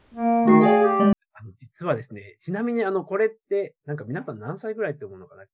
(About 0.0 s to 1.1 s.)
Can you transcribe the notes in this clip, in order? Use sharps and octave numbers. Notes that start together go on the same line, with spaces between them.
A#3
D#3 A3 F#4 C7
G#4 D5 F5 G5
G4
G#3 D5 D#5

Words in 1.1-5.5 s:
あの、実はですね、ちなみにあの、これって、なんか皆さん何歳ぐらいって思うのかな？